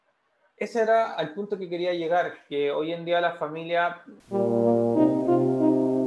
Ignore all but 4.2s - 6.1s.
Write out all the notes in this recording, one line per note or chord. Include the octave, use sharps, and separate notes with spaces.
A#2 G3
A#3
C3 D#4
C3 F4
D#4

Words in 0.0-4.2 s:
ese era el punto que quería llegar, que hoy en día las familias